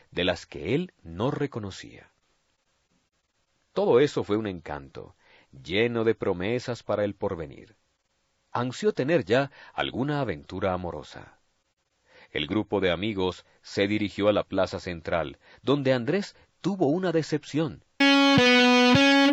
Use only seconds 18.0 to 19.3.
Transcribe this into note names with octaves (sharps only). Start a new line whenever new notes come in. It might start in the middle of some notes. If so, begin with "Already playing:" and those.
Already playing: C#4
B3
C#4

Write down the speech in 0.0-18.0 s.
de las que él no reconocía. Todo eso fue un encanto, lleno de promesas para el porvenir. Ansió tener ya alguna aventura amorosa el grupo de amigos se dirigió a la plaza central, donde Andrés tuvo una decepción,